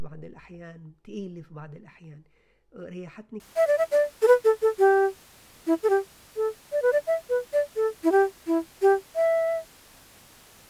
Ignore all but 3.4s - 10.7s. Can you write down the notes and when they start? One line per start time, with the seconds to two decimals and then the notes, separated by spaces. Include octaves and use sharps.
3.57 E5
3.67 D5
3.78 E5
3.92 D5
4.22 A4
4.28 B4
4.45 A4
4.62 A4
4.79 G4
5.67 E4
5.83 A4
5.89 G4
6.36 A4
6.72 D5
6.82 B4
6.93 D5
7.07 E5
7.29 B4
7.53 D5
7.76 A4
8.04 E4
8.12 G4
8.47 E4
8.82 G4
9.16 E5